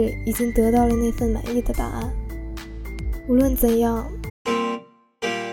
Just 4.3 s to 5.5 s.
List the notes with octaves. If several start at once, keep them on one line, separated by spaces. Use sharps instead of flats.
A#2 G3 C4 A#4
A#2 G3 A#3 G4 A#4